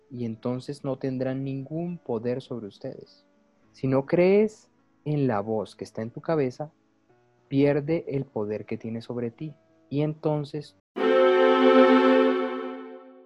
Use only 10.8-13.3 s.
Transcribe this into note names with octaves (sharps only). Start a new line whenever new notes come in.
C4 F#4 A4